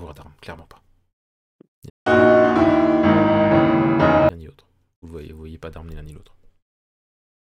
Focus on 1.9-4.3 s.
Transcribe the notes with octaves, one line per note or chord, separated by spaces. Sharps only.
A#1 A#2 D#4 F#4
D#4
D#2 D#3 E4
G#1 G#2 D#3
D#2 C#3 E3
F#1 E2 C#3 E3 D#4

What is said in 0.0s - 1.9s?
avoir d'armes, clairement pas. Ni